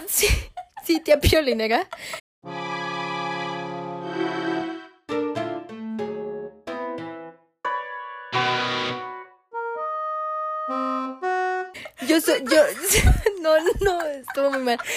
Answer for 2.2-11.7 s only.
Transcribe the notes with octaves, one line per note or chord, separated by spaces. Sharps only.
C#3 F3 G#5 B5 D6
E4 F#4 G6
D4 A4 A#4
D3 E4 F4
A3
D#2 F#3 G#4
B3 C4 E4
E3
B4 C#5 D5
B2 D#3 F#4 B4
A#4
D#5
C4
F#4